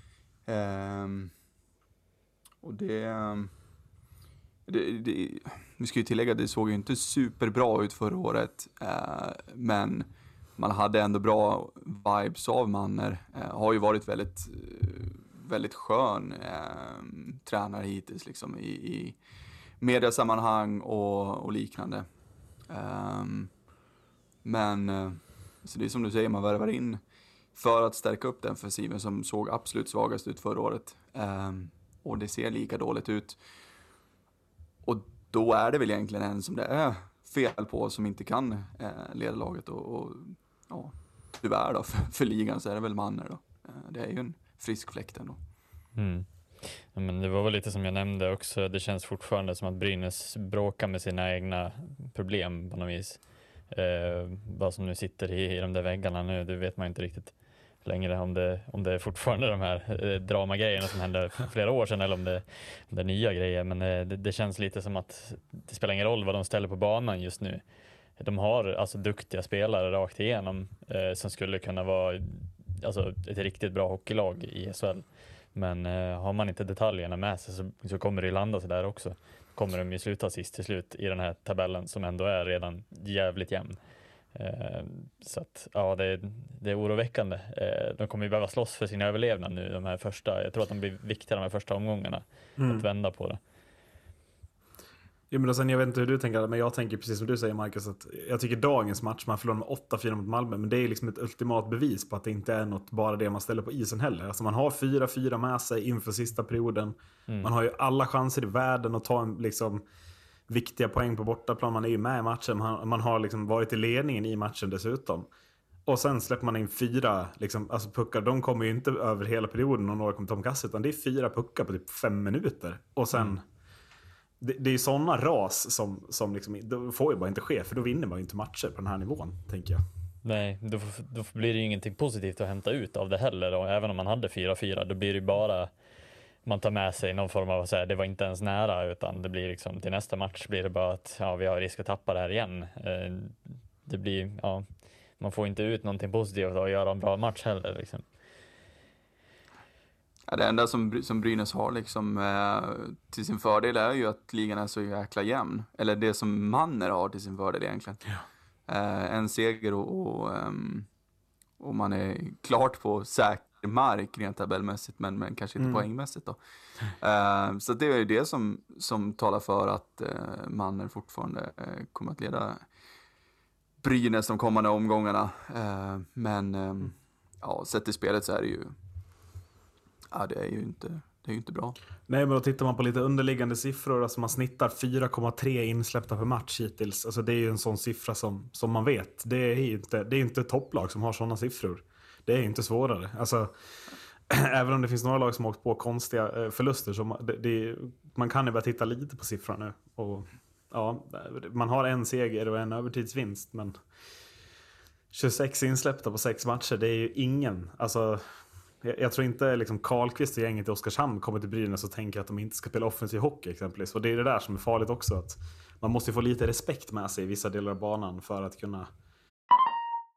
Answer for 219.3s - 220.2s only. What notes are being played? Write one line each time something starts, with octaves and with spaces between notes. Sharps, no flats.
B5
C6
A#5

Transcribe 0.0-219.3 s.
Eh, och det, det, det... Vi ska ju tillägga att det såg ju inte superbra ut förra året. Eh, men man hade ändå bra vibes av Manner. Eh, har ju varit väldigt, eh, väldigt skön eh, tränare hittills liksom i, i mediasammanhang och, och liknande. Ehm, eh, men så det är som du säger, man värvar in för att stärka upp den offensiven som såg absolut svagast ut förra året. Ehm, och det ser lika dåligt ut. Och då är det väl egentligen en som det är fel på som inte kan eh, leda laget. Och, och ja, tyvärr då, för, för ligan så är det väl Manner då. Eh, det är ju en frisk fläkt ändå. Mm. Ja, men det var väl lite som jag nämnde också, det känns fortfarande som att Brynäs bråkar med sina egna problem på något vis. Eh, vad som nu sitter i, i de där väggarna nu, det vet man inte riktigt längre om det, om det är fortfarande de här eh, dramagrejerna som hände för flera år sedan eller om det, om det är nya grejer. Men eh, det, det känns lite som att det spelar ingen roll vad de ställer på banan just nu. De har alltså duktiga spelare rakt igenom eh, som skulle kunna vara alltså, ett riktigt bra hockeylag i SHL. Men eh, har man inte detaljerna med sig så, så kommer det landa sådär också. Kommer de ju sluta sist till slut i den här tabellen som ändå är redan jävligt jämn. Eh, så att ja, det, är- det är oroväckande. Eh, de kommer ju behöva slåss för sin överlevnad nu de här första. Jag tror att de blir viktiga de här första omgångarna. Att vända på det. Jo, men sen, jag vet inte hur du tänker, men jag tänker precis som du säger Marcus. Att jag tycker dagens match, man förlorar med 8-4 mot Malmö, men det är liksom ett ultimat bevis på att det inte är något bara det man ställer på isen heller. Alltså man har 4-4 med sig inför sista perioden. Man har ju alla chanser i världen att ta en liksom, viktiga poäng på bortaplan. Man är ju med i matchen, man, man har liksom varit i ledningen i matchen dessutom. Och sen släpper man in fyra liksom, alltså puckar. De kommer ju inte över hela perioden och några kommer kasse, utan det är fyra puckar på typ fem minuter. Och sen... Det, det är ju sådana ras som, som liksom, det får ju bara inte ske, för då vinner man ju inte matcher på den här nivån, tänker jag. Nej, då, då blir det ju ingenting positivt att hämta ut av det heller. Och även om man hade 4-4, då blir det ju bara man tar med sig någon form av att säga det var inte ens nära, utan det blir liksom till nästa match blir det bara att ja, vi har risk att tappa det här igen. Eh, det blir, ja, man får inte ut någonting positivt av att göra en bra match heller. Liksom. Ja, det enda som, som Brynäs har liksom, eh, till sin fördel är ju att ligan är så jäkla jämn. Eller det som Manner har till sin fördel egentligen. Eh, en seger och, och, ehm, och man är klart på säker mark rent tabellmässigt men, men kanske inte poängmässigt då. Eh, så det är ju det som, som talar för att eh, Manner fortfarande eh, kommer att leda Brynäs de kommande omgångarna. Eh, men ehm, ja, sett till spelet så är det ju Ja, det är ju inte, det är ju inte bra. Nej, men då tittar man på lite underliggande siffror. Alltså man snittar 4,3 insläppta per match hittills. Alltså det är ju en sån siffra som, som man vet. Det är ju inte, det är inte ett topplag som har såna siffror. Det är inte svårare. Alltså, även om det finns några lag som har åkt på konstiga eh, förluster. Så man, det, det, man kan ju börja titta lite på siffrorna nu. Och, ja, man har en seger och en övertidsvinst. Men 26 insläppta på sex matcher, det är ju ingen. Alltså, jag, jag tror inte liksom Karlqvist och gänget i Oskarshamn kommer till Brynäs och tänker att de inte ska spela offensiv hockey exempelvis. Och det är det där som är farligt också. Att man måste få lite respekt med sig i vissa delar av banan för att kunna